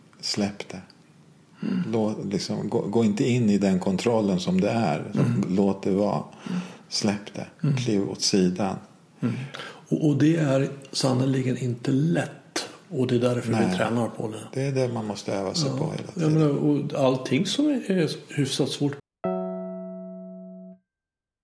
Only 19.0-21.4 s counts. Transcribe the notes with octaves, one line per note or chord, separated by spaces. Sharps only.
F#3 E5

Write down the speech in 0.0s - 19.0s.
släpp det. Låt, liksom, gå, gå inte in i den kontrollen som det är. Låt det vara. Släpp det. Kliv åt sidan. Och, det är sannerligen inte lätt. Och det är därför Nej. vi tränar på det. Det är det man måste öva sig på hela tiden. menar, och allting som är hyfsat svårt